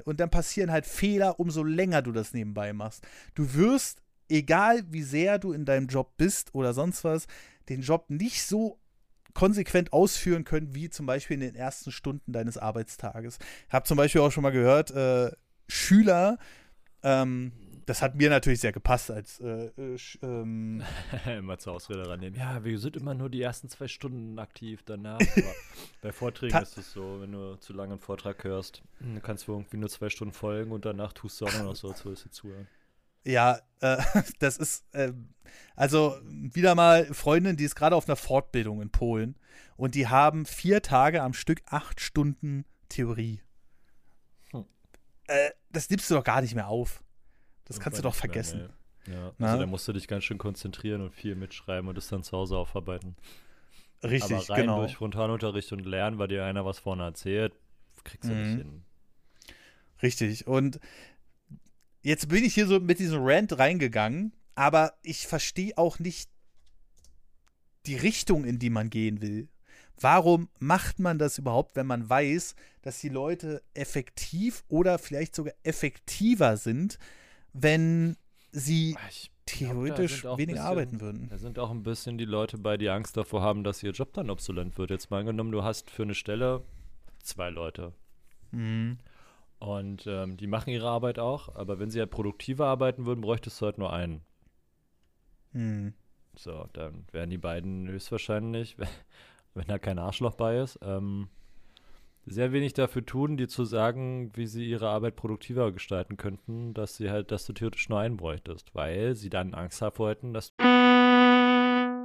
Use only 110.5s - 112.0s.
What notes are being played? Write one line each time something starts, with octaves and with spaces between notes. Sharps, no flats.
B3